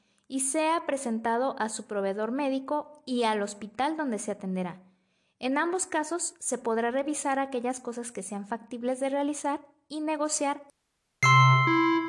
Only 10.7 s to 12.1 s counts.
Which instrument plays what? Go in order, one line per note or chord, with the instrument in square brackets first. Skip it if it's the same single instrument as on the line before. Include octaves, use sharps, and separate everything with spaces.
[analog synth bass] C3 [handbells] C6 E6 C7
[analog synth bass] E4